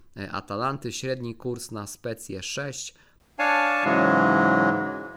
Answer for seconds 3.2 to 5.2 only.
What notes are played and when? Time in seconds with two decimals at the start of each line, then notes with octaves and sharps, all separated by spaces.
3.39 D4 C#5 F5 G#5 A5
3.84 G#2 C#3 E3 F#3 G#3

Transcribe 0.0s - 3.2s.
e, Atalanty, średni kurs na Specję 6